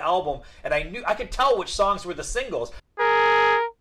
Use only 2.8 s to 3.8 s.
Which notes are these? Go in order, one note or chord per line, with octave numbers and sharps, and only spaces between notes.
G#4 A#4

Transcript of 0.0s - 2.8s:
album and I knew I could tell which songs were the singles.